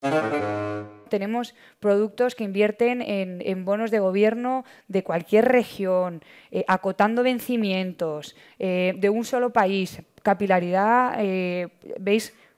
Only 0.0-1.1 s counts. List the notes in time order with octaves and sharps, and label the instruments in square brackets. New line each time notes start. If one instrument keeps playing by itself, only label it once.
[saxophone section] C#3
D#3
A2
D3
G#2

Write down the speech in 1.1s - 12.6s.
Tenemos productos que invierten en, bonos de gobierno de cualquier región, acotando vencimientos de un solo país, capilaridad, eh, veis,